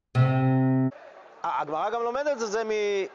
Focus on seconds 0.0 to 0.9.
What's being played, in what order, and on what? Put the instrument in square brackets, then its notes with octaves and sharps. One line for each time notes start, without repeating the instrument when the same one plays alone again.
[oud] C3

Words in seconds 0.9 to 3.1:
הגמרא גם לומדת את זה